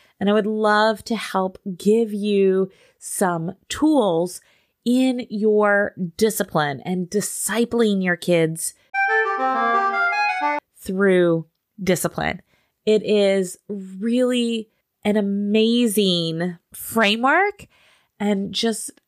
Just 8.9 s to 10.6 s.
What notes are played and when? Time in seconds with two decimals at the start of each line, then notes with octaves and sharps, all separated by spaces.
8.94 G5
9.09 A4
9.25 G4
9.38 C4
9.54 A#3
9.73 G4
9.93 F5
10.12 G#5
10.28 F#5
10.41 D4